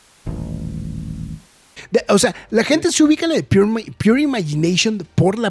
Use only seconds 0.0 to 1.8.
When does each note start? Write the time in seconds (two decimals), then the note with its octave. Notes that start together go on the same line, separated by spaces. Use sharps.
0.26 D#1 A1